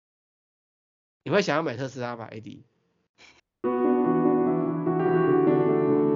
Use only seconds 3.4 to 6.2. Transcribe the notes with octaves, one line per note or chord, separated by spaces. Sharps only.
B3 F#4
D4
E3 F#4
D4
E3 E4
E3
E3 F#4
G4
E3
F#4
D3
D4
A3
D3